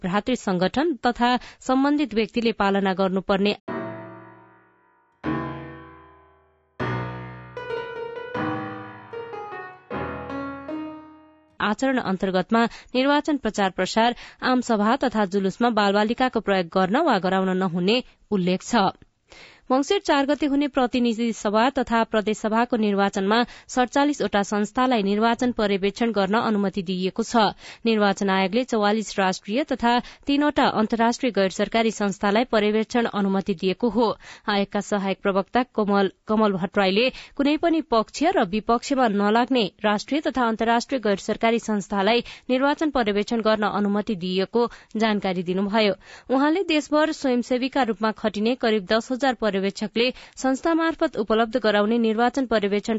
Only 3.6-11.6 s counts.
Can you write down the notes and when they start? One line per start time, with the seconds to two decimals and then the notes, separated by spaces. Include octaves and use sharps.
3.68 A#1 A#2 F#3 E4
5.24 D#2 C#3 E3
6.80 B1 B2 F#3
7.57 B4
7.70 A#4
7.77 B4
7.96 A#4
8.16 B4
8.34 A#1 G#2 D#3 B4
9.13 A#4
9.33 G#4
9.52 F#4
9.91 E2 B2 G#3 B3 C#4
10.30 C#4
10.68 D#4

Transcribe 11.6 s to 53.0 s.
आचरण अन्तर्गतमा निर्वाचन प्रचार प्रसार आमसभा तथा जुलुसमा बालबालिकाको प्रयोग गर्न वा गराउन नहुने उल्लेख छ। मंगिर चार गते हुने प्रतिनिधि सभा तथा प्रदेशसभाको निर्वाचनमा सड़चालिसवटा संस्थालाई निर्वाचन पर्यवेक्षण गर्न अनुमति दिइएको छ। निर्वाचन आयोगले चौवालिस राष्ट्रिय तथा तीनवटा अन्तर्राष्ट्रिय गैर सरकारी संस्थालाई पर्यवेक्षण अनुमति दिएको हो। आयोगका सहायक प्रवक्ता कमल भट्टराईले कुनै पनि पक्ष र विपक्षमा नलाग्ने राष्ट्रिय तथा अन्तर्राष्ट्रिय गैर सरकारी संस्थालाई निर्वाचन पर्यवेक्षण गर्न अनुमति दिइएको जानकारी दिनुभयो। उहाँले देशभर स्वयंसेवीका रूपमा खटिने करिब दस हजार पर्यवेक्षकले संस्था मार्फत उपलब्ध गराउने निर्वाचन पर्यवेक्षण